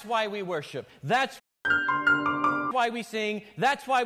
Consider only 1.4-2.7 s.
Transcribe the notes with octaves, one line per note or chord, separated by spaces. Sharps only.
G6
F6
C6
F6
D6
D6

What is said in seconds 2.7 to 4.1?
why we sing. That's why